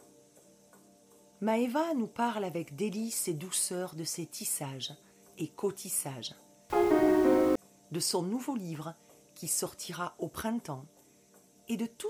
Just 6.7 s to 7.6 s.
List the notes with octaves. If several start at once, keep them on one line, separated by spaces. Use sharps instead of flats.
F4 G#4
D#4 F#4
D#4 F#4
C4 D#4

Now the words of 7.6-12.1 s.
de son nouveau livre qui sortira au printemps et de tout